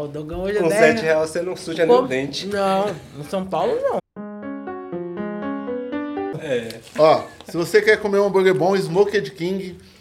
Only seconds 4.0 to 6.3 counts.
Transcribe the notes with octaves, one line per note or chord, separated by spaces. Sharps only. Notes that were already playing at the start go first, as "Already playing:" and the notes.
G#3
C#4
F#4
F3
G#3
C#4
B3
D4
G4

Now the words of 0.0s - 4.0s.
O dogão hoje é Com 10 7 reais você não suja nem o dente. Não, em São Paulo não.